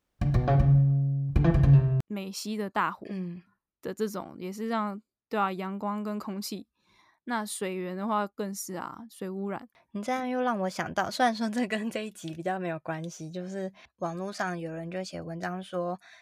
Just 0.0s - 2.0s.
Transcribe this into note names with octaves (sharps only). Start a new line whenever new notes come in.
D3
B2
C#3
C#3
D3
E3
C3
C#3
C3